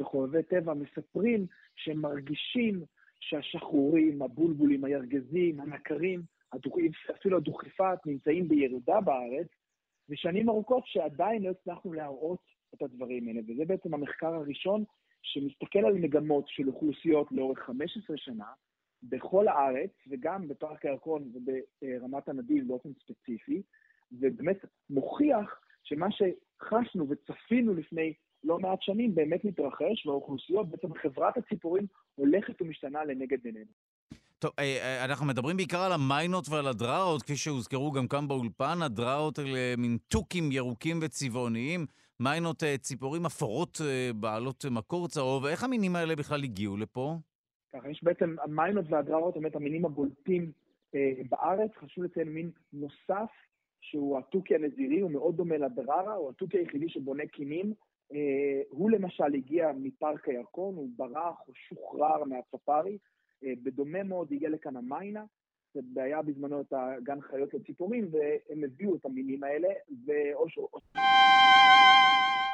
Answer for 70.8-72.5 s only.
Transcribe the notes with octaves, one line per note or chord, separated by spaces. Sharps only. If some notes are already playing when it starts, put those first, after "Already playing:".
G5 C6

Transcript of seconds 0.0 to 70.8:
וחובבי טבע מספרים שהם מרגישים שהשחרורים, הבולבולים, הירגזים, הנקרים, אפילו הדוכיפת נמצאים בירידה בארץ, ושנים ארוכות שעדיין לא הצלחנו להראות את הדברים האלה. וזה בעצם המחקר הראשון שמסתכל על מגמות של אוכלוסיות לאורך 15 שנה, בכל הארץ, וגם בפארק הירקון וברמת הנדיב באופן ספציפי, ובאמת מוכיח שמה שחשנו וצפינו לפני לא מעט שנים באמת מתרחש, והאוכלוסיות, בעצם חברת הציפורים הולכת ומשתנה לנגד עינינו. טוב, אה, אה, אנחנו מדברים בעיקר על המיינות ועל הדראות, כפי שהוזכרו גם כאן באולפן. הדראות אלה מין תוכים ירוקים וצבעוניים. מיינות אה, ציפורים אפורות בעלות מקור צהוב. איך המינים האלה בכלל הגיעו לפה? ככה, יש בעצם, המיינות והדראות, באמת המינים הבולטים אה, בארץ. חשוב לציין מין נוסף, שהוא התוכי הנזירי, הוא מאוד דומה לדררה, הוא התוכי היחידי שבונה קינים. אה, הוא למשל הגיע מפארק הירקון, הוא ברח, הוא שוחרר מהספארי. אה, בדומה מאוד הגיע לכאן המיינה, זה היה בזמנו את הגן חיות לציפורים, והם הביאו את המינים האלה, או